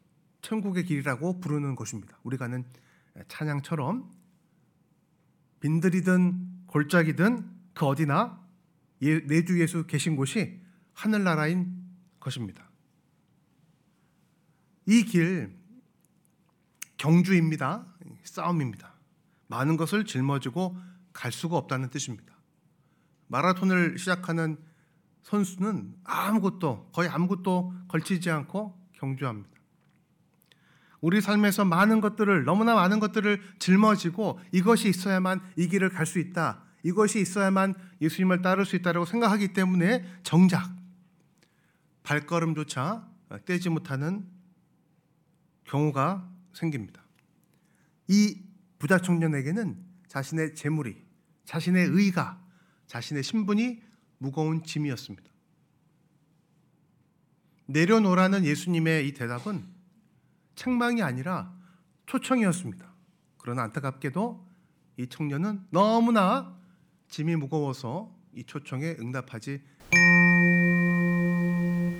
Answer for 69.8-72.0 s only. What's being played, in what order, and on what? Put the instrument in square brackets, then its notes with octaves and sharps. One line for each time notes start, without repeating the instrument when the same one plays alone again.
[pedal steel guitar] F3 [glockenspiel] A#6 D7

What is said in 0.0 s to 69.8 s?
천국의 길이라고 부르는 것입니다. 우리가 는 찬양처럼 빈들이든 골짜기든 그 어디나 예, 내주 예수 계신 곳이 하늘나라인 것입니다. 이 길 경주입니다. 싸움입니다. 많은 것을 짊어지고 갈 수가 없다는 뜻입니다. 마라톤을 시작하는 선수는 아무것도 거의 아무것도 걸치지 않고 경주합니다. 우리 삶에서 많은 것들을 너무나 많은 것들을 짊어지고 이것이 있어야만 이 길을 갈 수 있다. 이것이 있어야만 예수님을 따를 수 있다고 생각하기 때문에 정작 발걸음조차 떼지 못하는 경우가 생깁니다. 이 부자 청년에게는 자신의 재물이, 자신의 의가, 자신의 신분이 무거운 짐이었습니다. 내려놓으라는 예수님의 이 대답은 책망이 아니라 초청이었습니다. 그러나 안타깝게도 이 청년은 너무나 짐이 무거워서 이 초청에 응답하지